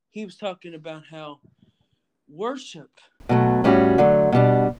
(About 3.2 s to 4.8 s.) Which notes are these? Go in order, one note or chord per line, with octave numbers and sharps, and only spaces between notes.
B2 F#3 A3
A2 G3 C#4 F#4
D3 F#3 A3
B2 G3 D4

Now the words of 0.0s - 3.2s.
he was talking about how worship